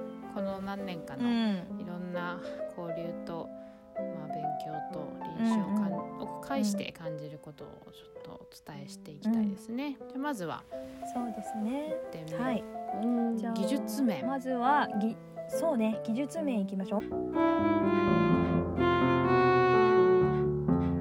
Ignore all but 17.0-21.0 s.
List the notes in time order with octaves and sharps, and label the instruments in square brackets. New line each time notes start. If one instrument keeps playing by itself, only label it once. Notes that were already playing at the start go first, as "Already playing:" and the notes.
Already playing: [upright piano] B1
B1
[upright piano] D4 [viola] E4
[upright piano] G#2
[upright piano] G3 [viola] F4
[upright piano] A1
F2
F2
[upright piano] C3 [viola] F4
[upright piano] C3
[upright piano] B2 [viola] F#4
[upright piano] B2
A3
F#3
D2
D2
F2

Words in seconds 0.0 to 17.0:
うこの何年かのいろんな交流と、まあ、勉強と臨床かん、を介して感じることをちょっとお伝えしていきたいですね。でまずはそうですね。はい。技術面。まずはぎそうね技術面いきましょう。